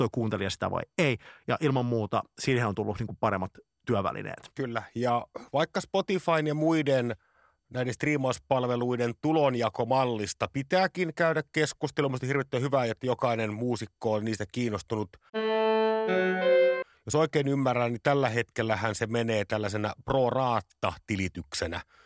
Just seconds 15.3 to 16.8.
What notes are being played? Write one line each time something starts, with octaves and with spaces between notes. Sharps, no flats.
A3
F#3
C5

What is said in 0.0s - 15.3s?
tuo kuuntelija sitä vai ei. Ja ilman muuta siihen on tullut niin kuin paremmat työvälineet. Kyllä, ja vaikka Spotifyn ja muiden näiden striimauspalveluiden tulonjakomallista pitääkin käydä keskustelua. Mielestäni hirveän hyvä, että jokainen muusikko on niistä kiinnostunut–